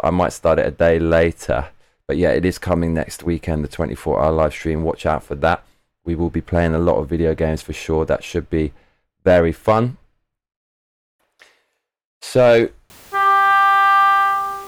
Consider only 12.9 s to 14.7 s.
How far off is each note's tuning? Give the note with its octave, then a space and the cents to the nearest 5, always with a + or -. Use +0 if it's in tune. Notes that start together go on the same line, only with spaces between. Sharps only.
G4 +10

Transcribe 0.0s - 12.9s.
I might start it a day later, but yeah, it is coming next weekend, the 24-hour live stream. Watch out for that. We will be playing a lot of video games for sure. That should be very fun. So